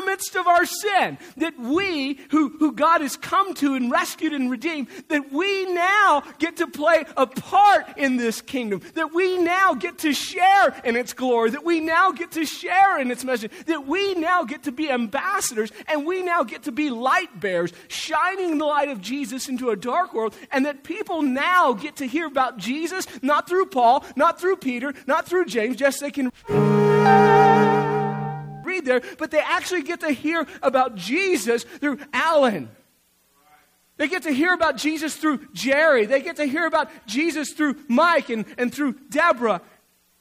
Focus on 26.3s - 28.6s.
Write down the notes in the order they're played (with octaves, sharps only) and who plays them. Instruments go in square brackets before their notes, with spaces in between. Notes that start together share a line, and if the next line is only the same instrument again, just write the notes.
[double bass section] D3 G#3 [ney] G#4 [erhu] A#4
[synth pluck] G5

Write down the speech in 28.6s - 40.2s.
read there, but they actually get to hear about Jesus through Alan. They get to hear about Jesus through Jerry. They get to hear about Jesus through Mike and, and through Deborah.